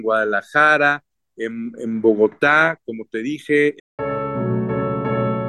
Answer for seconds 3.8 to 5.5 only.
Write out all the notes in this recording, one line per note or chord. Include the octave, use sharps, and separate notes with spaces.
C#2 A4 C#5
B2 F#3 A3
C#2 A4 C#5
B2 F#3 A3 A4 C#5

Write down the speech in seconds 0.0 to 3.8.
Guadalajara, en, en Bogotá, como te dije,